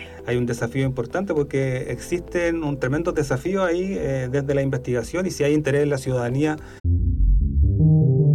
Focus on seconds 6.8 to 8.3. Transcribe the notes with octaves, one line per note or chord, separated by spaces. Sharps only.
F2
A#1
F#1
C#2
G2
D#3
C3
D3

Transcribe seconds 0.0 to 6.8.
hay un desafío importante porque existen un tremendo desafío ahí eh, desde la investigación y si hay interés en la ciudadanía,